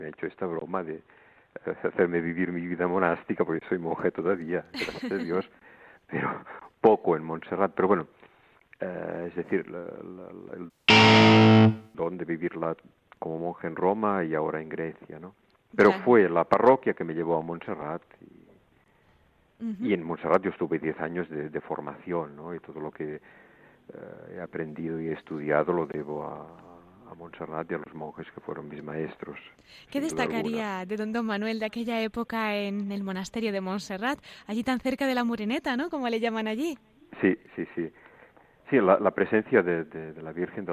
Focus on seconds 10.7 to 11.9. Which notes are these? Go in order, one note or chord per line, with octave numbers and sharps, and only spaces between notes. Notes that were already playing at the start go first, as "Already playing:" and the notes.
A2 A4 G5 A#5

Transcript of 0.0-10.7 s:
ha hecho esta broma de eh, hacerme vivir mi vida monástica, porque soy monje todavía, gracias a Dios, pero poco en Montserrat. Pero bueno, eh, es decir, el